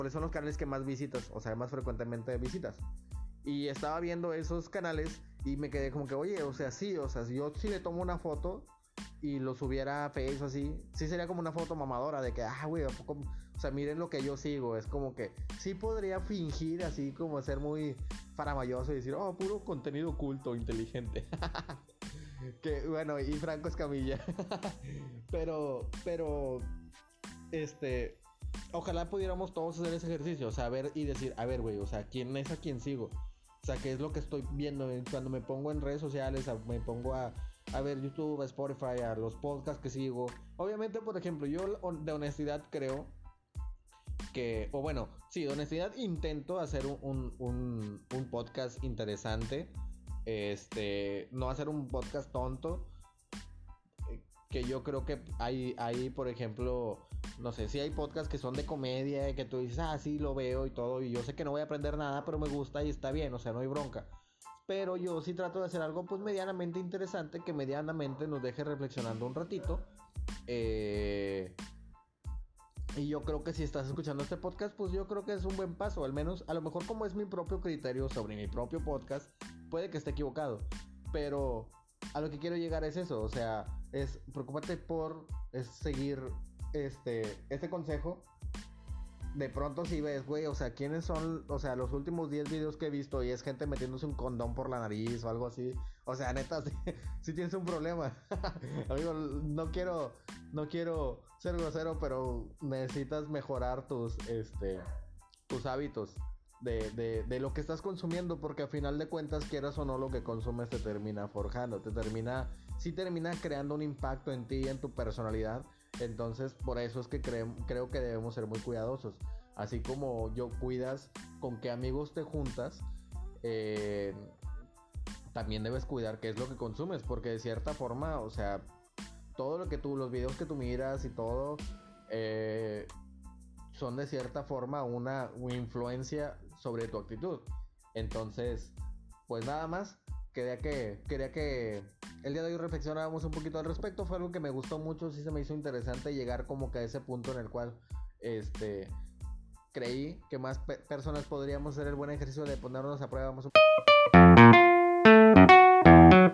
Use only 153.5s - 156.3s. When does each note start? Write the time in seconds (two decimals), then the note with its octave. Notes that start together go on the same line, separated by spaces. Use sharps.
153.55 D#5
153.88 D5
154.14 F2
154.37 A#2
154.53 F4
155.05 A3
155.36 F#2
155.49 F#4
155.85 E2
156.11 F#3